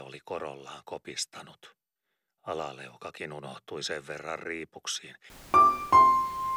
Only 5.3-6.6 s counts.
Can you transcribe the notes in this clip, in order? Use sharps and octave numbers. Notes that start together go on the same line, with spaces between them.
D6
C6